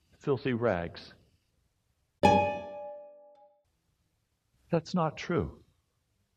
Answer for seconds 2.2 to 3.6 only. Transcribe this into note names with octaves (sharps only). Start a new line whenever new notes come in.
D5 G#5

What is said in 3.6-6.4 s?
That's not true